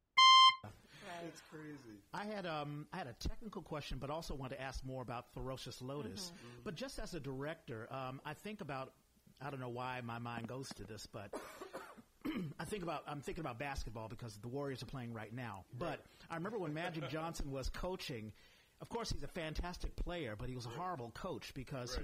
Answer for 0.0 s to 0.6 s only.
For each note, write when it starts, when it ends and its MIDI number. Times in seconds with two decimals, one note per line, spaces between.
0.18 0.49 84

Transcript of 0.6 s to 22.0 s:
Right. It's crazy. I had um, I had a technical question, but also want to ask more about Ferocious Lotus. But just as a director, um, I think about I don't know why my mind goes to this, but I think about I'm thinking about basketball because the Warriors are playing right now. But I remember when Magic Johnson was coaching. Of course, he's a fantastic player, but he was a horrible coach because Right.